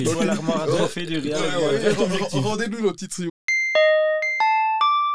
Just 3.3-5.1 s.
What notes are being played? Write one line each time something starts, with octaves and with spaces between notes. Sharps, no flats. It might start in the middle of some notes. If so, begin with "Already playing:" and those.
C7
D#5
C7
A5
D6